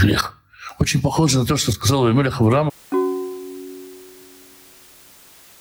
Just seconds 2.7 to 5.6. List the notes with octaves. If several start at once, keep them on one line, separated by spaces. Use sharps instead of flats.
C#4 F#4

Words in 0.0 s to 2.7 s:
грех очень похоже на то, что сказал Эмелех Авраам